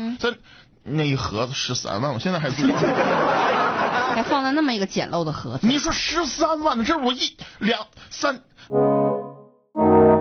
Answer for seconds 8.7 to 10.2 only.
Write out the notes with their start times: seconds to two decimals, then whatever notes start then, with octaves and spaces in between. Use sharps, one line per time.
8.71 C#3 G#3 B3
9.77 F#2 D#3 F#3 A3 D#4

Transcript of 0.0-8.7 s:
嗯咱那一盒子十三万，我现在还做。还放在那么一个简陋的盒子。你说十三万呢？这是我一两三